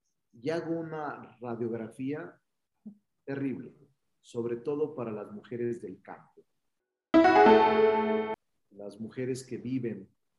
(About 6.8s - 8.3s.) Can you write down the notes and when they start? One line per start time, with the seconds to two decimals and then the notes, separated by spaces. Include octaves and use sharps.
7.14 E4
7.24 F#4
7.36 G#4
7.46 A3 A4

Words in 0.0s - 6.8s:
Y hago una radiografía terrible, sobre todo para las mujeres del campo,